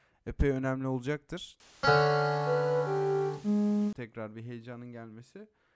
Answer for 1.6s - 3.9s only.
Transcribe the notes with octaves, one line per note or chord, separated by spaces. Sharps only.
D3 C#4
B4
G4
G#3